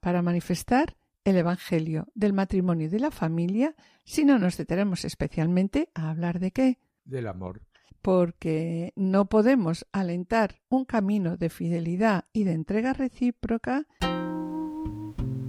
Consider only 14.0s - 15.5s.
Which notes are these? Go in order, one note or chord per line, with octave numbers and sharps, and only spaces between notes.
F3 C4 D#4 G5 A#5
A2
A2 C3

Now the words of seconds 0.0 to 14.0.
para manifestar el Evangelio del matrimonio y de la familia si no nos detenemos especialmente a hablar de qué? Del amor. Porque no podemos alentar un camino de fidelidad y de entrega recíproca